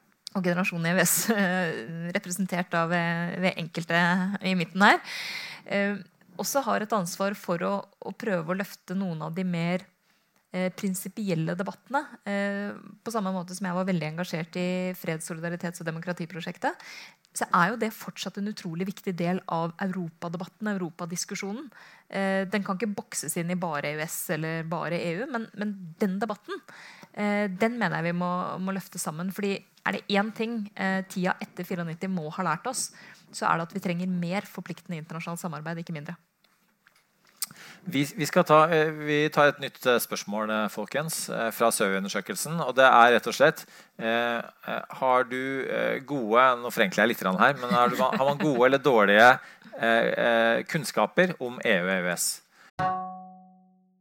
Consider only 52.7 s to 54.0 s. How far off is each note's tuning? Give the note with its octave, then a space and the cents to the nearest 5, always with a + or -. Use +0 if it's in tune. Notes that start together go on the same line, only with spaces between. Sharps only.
F#3 +5